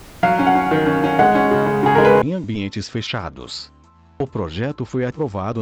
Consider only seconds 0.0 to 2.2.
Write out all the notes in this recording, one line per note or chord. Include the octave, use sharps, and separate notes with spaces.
F#3 F5
C#4
F#5
C#4
D#3
C#4
C#4
G#3 F#5
C#4
C#3
G#3
C#3 G#4
G#3 A#4
B4